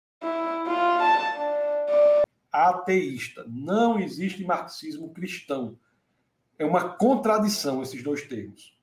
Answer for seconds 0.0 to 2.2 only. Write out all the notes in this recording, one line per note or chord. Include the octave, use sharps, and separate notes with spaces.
E4
F4
A5
D4
D5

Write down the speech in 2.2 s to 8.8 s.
ateísta. Não existe marxismo cristão. É uma contradição esses dois termos.